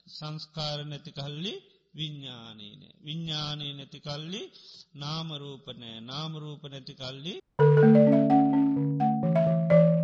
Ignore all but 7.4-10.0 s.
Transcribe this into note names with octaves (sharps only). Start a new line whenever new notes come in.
D3 A4
A4
A3
D5
C#4
E5
C#4 F#5
C#4
D3
A3 F#5
E3
E5
E3
E3 D5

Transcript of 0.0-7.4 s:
සංස්කාර නැති කල්ලි විඤ්ඥානීනය. විඤ්ඥානී නැති කල්ලි නාමරූපනෑ නාමරූප නැති කල්ලි